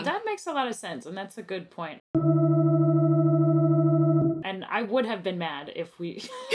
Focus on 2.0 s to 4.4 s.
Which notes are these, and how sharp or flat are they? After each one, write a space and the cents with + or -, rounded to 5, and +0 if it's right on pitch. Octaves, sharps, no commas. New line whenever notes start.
D3 +30 E4 -10